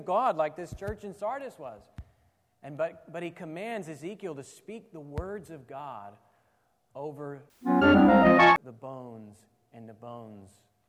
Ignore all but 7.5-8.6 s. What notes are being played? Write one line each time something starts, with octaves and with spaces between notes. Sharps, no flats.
F#3 B3 C#4 F4
F2 G#3 D4 G4 C#5 F6
G3 G#3 B3 C4 D4 E4
C2 G#3 C4 C5 F5 A#5
F3 C4 F4 D#5
F4 F5 G#5 A5 C#6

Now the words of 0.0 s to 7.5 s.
God, like this church in Sardis was. And but, but he commands Ezekiel to speak the words of God over